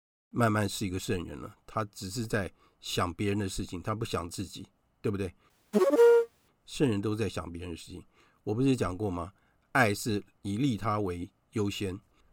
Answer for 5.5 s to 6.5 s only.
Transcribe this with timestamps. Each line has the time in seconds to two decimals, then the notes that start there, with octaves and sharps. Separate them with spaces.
5.74 G#3
5.79 F#4
5.85 C#5
5.91 D4
5.97 A#4